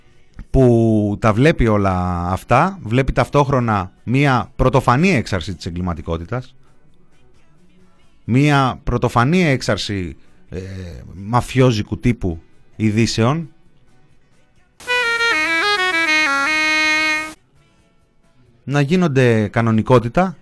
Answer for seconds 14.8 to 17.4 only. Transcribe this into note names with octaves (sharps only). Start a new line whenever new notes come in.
B4
A#4
A#4
D#4
E4
G#4
F#4
E4
D#4
C#4
D#4